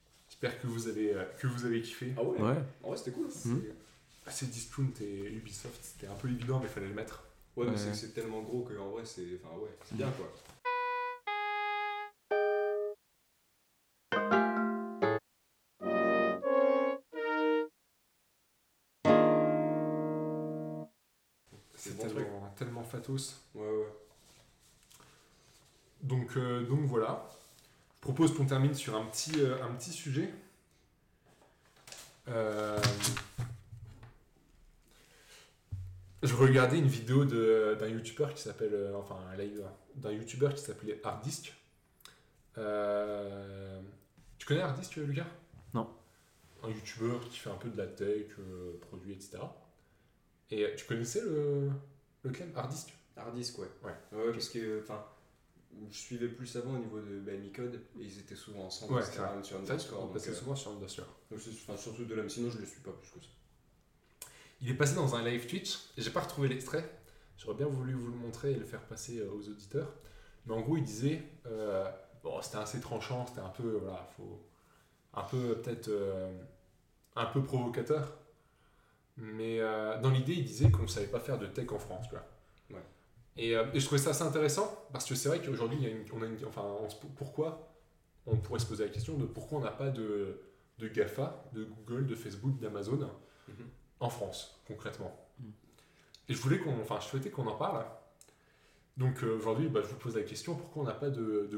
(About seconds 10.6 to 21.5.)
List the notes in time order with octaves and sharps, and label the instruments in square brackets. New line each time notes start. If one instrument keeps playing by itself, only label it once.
[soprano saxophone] B4
G#4
[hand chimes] G#4 D#5 [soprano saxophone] G5
[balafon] G#3 A#4 [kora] C5
[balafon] A3 G#5 [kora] F4 G4 E5
[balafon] A3
[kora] A2 G#4 A4
[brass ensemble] C#2 F#2 G3 A#3 F4 D#5
C4 C#4 A#4 C5 C#5
D#4 A#4
[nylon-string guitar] D#3 A#3 D4 F4 G#4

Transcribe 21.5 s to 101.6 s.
C'est C'est bon truc. tellement, tellement fatos. Ouais, ouais. Donc, euh, donc voilà. Je propose qu'on termine sur un petit, euh, un petit sujet. Euh, Je regardais une vidéo d'un youtubeur qui s'appelle. euh, enfin, un live d'un youtubeur qui s'appelait Harddisk. Euh, Tu connais Harddisk, Lucas? Non. Un youtubeur qui fait un peu de la tech, euh, produits, etc. Et tu connaissais le, le club Harddisk Hardisk, ouais. Ouais. Ouais, parce que. Enfin. Je suivais plus avant au niveau de bah, Micode et ils étaient souvent ensemble, Ouais, etc. sur Underscore. passait euh, souvent sur Underscore. donc c'est- enfin, surtout de là, mais sinon je le suis pas plus que ça. Il est passé dans un live Twitch, et j'ai pas retrouvé l'extrait. J'aurais bien voulu vous le montrer et le faire passer euh, aux auditeurs. Mais en gros, il disait, euh, bon, c'était assez tranchant, c'était un peu, voilà, faut, un peu peut-être euh, un peu provocateur. Mais euh, dans l'idée, il disait qu'on savait pas faire de tech en France. Ouais. Et, et je trouvais ça assez intéressant parce que c'est vrai qu'aujourd'hui, on a une, enfin, on se- pourquoi on pourrait se poser la question de pourquoi on n'a pas de, de GAFA, de Google, de Facebook, d'Amazon en France, concrètement. Mm. Et je voulais qu'on, enfin, je souhaitais qu'on en parle. Donc euh, aujourd'hui, bah, je vous pose la question pourquoi on n'a pas de, de